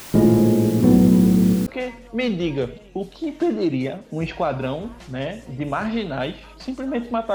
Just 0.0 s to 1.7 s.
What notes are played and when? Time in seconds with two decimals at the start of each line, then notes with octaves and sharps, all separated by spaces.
0.14 A#1 A2 F3 G#3
0.83 B1 A2 F#3 B3